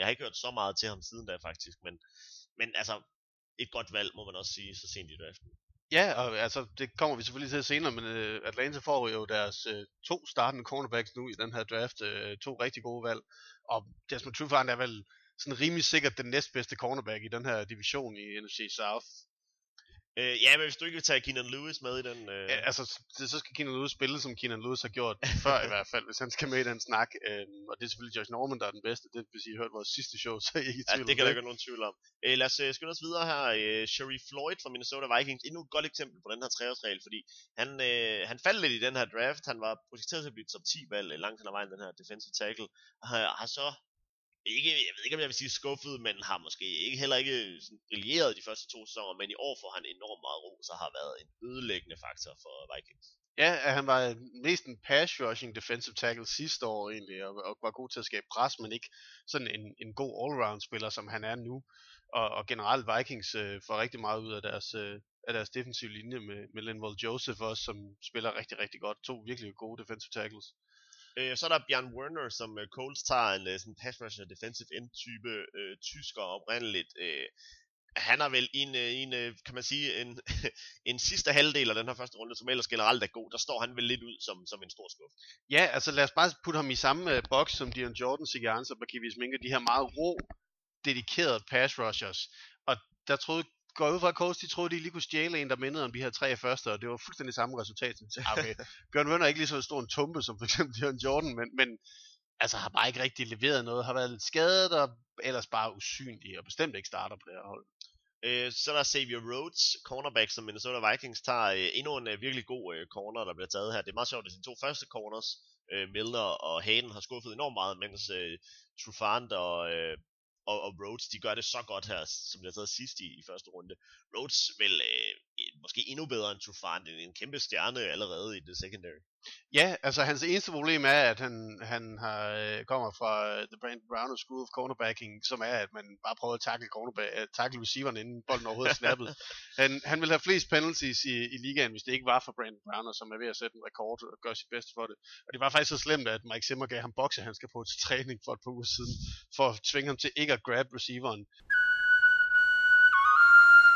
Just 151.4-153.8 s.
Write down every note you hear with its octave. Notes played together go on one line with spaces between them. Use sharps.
G#6
F#6
F#6
C#6
D#6
F6